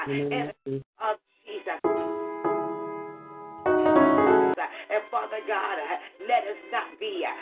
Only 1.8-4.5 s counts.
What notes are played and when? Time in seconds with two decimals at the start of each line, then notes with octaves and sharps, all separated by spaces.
1.84 E4 G#4
2.44 E4 G#4
3.66 D#4 F#4
3.86 D#4
3.96 C#4 E4
4.18 G#4
4.27 F#4 A4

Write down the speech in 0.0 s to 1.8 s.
In mm-hmm. the name of Jesus.